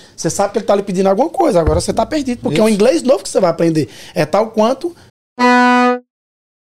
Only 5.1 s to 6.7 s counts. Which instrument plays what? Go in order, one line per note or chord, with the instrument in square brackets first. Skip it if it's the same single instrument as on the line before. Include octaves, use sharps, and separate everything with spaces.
[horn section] B3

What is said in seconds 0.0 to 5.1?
Você sabe que ele tá lhe pedindo alguma coisa, agora você tá perdido, porque é um Isso. inglês novo que você vai aprender. É tal quanto